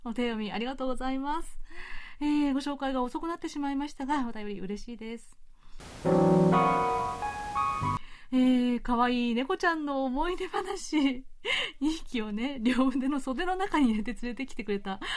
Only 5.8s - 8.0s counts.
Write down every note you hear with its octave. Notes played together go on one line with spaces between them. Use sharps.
E3 F#3 C4 D4 D5
A#4 F5 F#5 B5 C#6 D#6
G#5
C#6 D#6
G1 B5 C#6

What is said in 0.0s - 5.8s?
お手読みありがとうございます。えー、ご紹介が遅くなってしまいましたが、お便り嬉しいです。